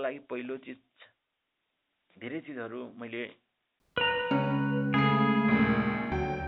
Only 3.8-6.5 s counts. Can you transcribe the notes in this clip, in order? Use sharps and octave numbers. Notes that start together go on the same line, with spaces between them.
B4 A#5
C#2 C#4
C#3 A3 G#4 C7
A#1 D#2
D2 F#3 G5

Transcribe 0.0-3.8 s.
लागि पहिलो चिज धेरै चिजहरू मैले